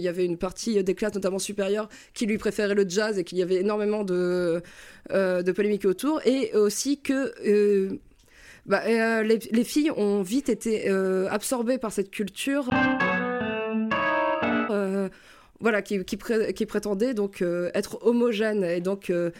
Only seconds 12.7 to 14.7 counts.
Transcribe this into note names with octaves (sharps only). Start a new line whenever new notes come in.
C4 D4 C5
F#3 B3 A4 C#5
B3
A3
D#4 E4 C#5
A#3 D4 G#4 E5 F#5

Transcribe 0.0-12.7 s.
y avait une partie des classes, notamment supérieures, qui lui préférait le jazz et qu'il y avait énormément de, de polémiques autour, et aussi que bah, euh, les, les, filles ont vite été euh, absorbées par cette culture.